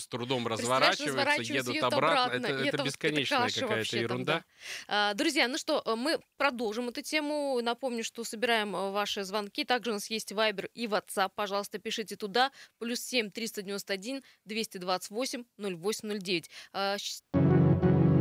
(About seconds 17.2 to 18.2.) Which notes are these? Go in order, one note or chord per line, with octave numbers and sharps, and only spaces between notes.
F#2 C#3 E3 C#4
F#4
F#2 C#3 E3 F#4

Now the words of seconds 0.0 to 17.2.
с трудом разворачиваются, едут обратно. обратно, Это, это это бесконечная какая-то вообще там, ерунда. да. А, Друзья, ну что, э, мы продолжим эту тему. Напомню, что собираем э, ваши звонки. Также у нас есть Viber и WhatsApp. Пожалуйста, пишите туда. Плюс 7 391 228 0809. А, щ-